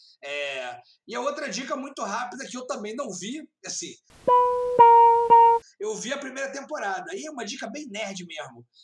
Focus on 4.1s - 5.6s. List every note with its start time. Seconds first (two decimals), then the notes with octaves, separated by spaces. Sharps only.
4.27 B4
4.79 A#4
5.30 A#4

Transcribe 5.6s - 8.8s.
eu vi a primeira temporada, aí é uma dica bem nerd mesmo.